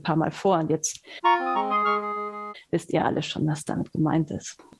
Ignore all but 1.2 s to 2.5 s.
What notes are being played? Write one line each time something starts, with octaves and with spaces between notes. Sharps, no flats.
F4 A#5 C#6
C4
D#6
G#3 A#5 C#6
G#4 C6 D#6
G#3 C#6 F6
G#4
G#3
G#4